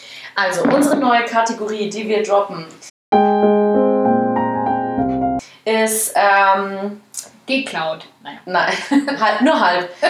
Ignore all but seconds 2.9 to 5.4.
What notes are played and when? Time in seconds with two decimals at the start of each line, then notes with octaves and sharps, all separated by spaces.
3.12 G#3 G5
3.42 G#3
3.74 C4
4.05 A#2 G5
4.35 A#2 A#5
4.54 G#5
4.66 C4 G5
4.97 C2 F5
5.21 F5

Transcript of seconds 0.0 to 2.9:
also unsere neue Kategorie, die wir droppen,